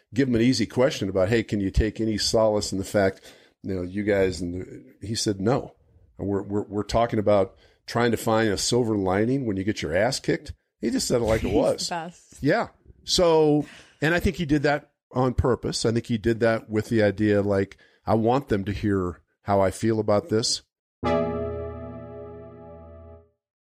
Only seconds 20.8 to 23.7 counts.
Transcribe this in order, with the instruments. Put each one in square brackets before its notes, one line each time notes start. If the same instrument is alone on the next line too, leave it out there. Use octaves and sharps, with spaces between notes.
[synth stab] E2 A#2 G#4 D5 E5